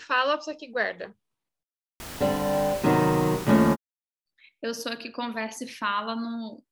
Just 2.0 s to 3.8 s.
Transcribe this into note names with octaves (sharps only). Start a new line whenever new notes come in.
D3 G3 C4
C3 D#3 F#3 B3 D#4
D#2 C#3 F3 A3 C#4